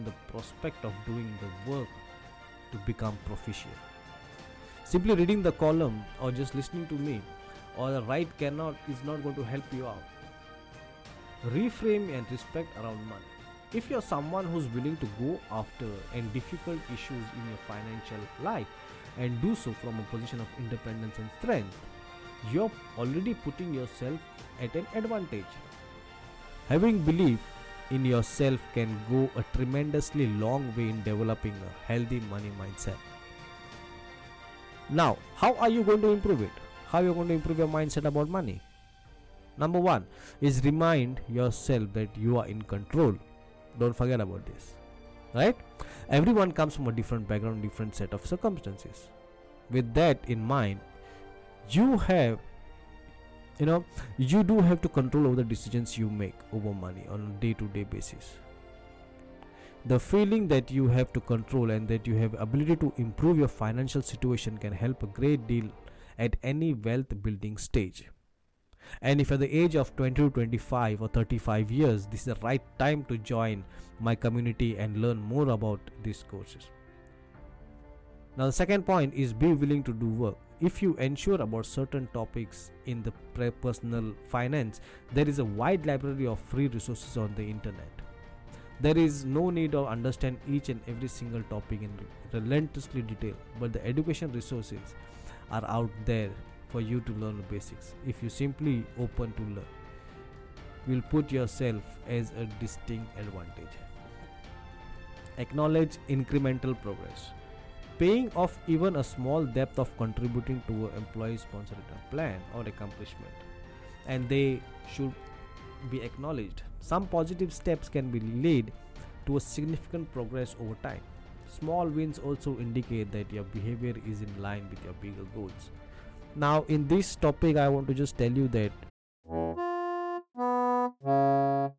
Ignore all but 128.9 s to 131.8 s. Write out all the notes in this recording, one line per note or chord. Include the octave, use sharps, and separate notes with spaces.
E2
F4
B3
C#3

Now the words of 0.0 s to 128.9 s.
the prospect of doing the work to become proficient. Simply reading the column or just listening to me or the right cannot is not going to help you out reframe and respect around money. If you're someone who's willing to go after and difficult issues in your financial life and do so from a position of independence and strength, you're already putting yourself at an advantage. Having belief in yourself can go a tremendously long way in developing a healthy money mindset. Now, how are you going to improve it? How are you going to improve your mindset about money? Number one is remind yourself that you are in control. Don't forget about this. Right? Everyone comes from a different background, different set of circumstances. With that in mind, you have you know you do have to control over the decisions you make over money on a day-to-day basis the feeling that you have to control and that you have ability to improve your financial situation can help a great deal at any wealth building stage and if at the age of 20 to 25 or 35 years this is the right time to join my community and learn more about these courses. Now the second point is be willing to do work. If you ensure about certain topics in the personal finance there is a wide library of free resources on the internet. There is no need to understand each and every single topic in relentlessly detail but the education resources are out there for you to learn the basics. If you simply open to learn will put yourself as a distinct advantage. Acknowledge incremental progress. Paying off even a small depth of contributing to an employee sponsored plan or accomplishment. And they should be acknowledged. Some positive steps can be laid to a significant progress over time. Small wins also indicate that your behavior is in line with your bigger goals now in this topic i want to just tell you that